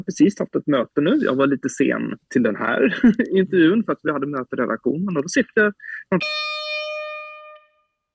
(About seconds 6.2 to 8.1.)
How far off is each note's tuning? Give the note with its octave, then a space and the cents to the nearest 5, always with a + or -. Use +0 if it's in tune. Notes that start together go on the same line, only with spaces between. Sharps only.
D#5 -40